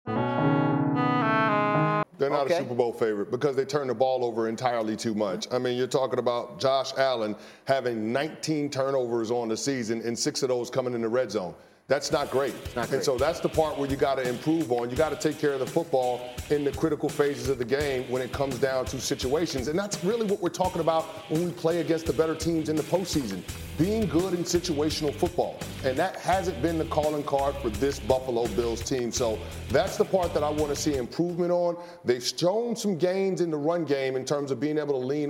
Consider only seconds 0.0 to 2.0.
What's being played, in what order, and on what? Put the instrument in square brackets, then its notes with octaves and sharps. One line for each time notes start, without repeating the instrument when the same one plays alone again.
[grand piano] A2 [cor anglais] B3
[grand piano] B2 [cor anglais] C#4
[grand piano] D#3
C#3
C#3
[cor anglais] B3
A3
G#3
[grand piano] D#3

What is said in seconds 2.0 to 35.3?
They're not Okay. a Super Bowl favorite because they turn the ball over entirely too much. I mean, you're talking about Josh Allen having 19 turnovers on the season and six of those coming in the red zone. That's not great. not And so that's the part where you got to improve on. You got to take care of the football in the critical phases of the game when it comes down to situations. And that's really what we're talking about when we play against the better teams in the postseason. Being good in situational football. And that hasn't been the calling card for this Buffalo Bills team. So that's the part that I want to see improvement on. They've shown some gains in the run game in terms of being able to lean